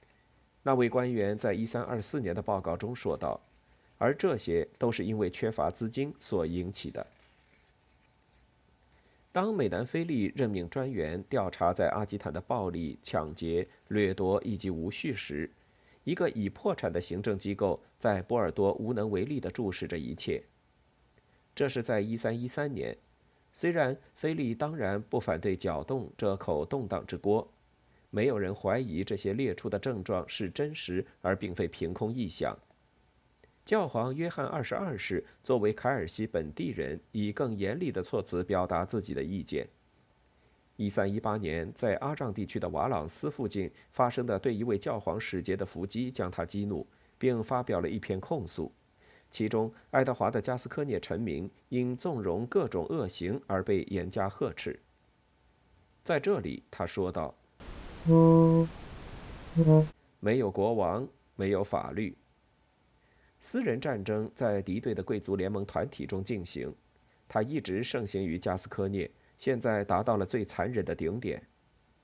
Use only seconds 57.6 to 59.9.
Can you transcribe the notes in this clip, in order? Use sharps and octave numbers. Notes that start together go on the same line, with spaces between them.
E3
E3
D#3